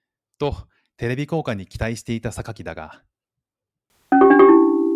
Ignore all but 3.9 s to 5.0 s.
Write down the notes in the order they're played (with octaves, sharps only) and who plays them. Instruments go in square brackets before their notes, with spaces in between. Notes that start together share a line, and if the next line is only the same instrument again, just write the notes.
[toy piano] C#4
G4
D4
G4
E4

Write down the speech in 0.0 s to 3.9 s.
と、テレビ効果に期待していた榊だが、